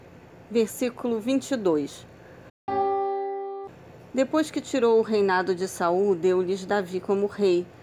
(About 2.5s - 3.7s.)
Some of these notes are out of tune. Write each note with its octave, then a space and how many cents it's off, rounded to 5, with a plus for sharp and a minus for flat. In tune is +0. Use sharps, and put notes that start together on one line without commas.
C#4 +0 G4 +5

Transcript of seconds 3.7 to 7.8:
Depois que tirou o reinado de Saul, deu-lhes Davi como rei,